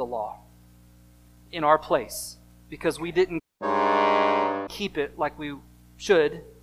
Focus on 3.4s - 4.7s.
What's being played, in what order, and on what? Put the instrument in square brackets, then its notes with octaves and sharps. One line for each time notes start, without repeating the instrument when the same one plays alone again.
[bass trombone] G2 [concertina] G#3 D#4 C#5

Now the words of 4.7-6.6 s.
keep it like we should